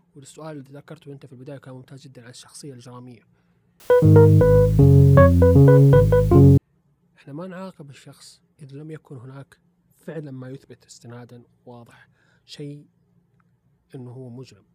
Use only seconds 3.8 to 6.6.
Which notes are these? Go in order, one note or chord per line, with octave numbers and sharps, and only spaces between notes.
B4
G#2 D#3
A#4
G#1 B4
F#2 C#3
F2 C#5
B4
C#3
B4
G#1 B4
B4
F#2 C#3 F4